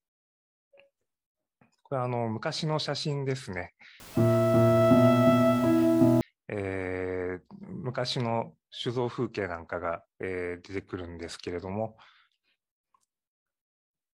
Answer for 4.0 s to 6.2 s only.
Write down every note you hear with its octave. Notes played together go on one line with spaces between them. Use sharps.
A#2 E5
A#2
B2
B2
E4
B2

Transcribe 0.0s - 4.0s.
これはあの昔の写真ですね。